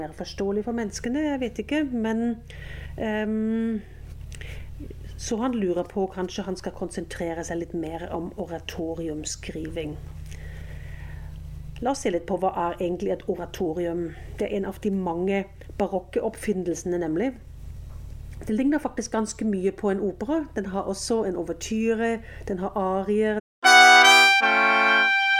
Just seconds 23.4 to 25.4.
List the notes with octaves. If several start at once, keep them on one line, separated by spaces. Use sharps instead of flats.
B3 E4 G4 F#5
G5
A3 C#4 F4 G5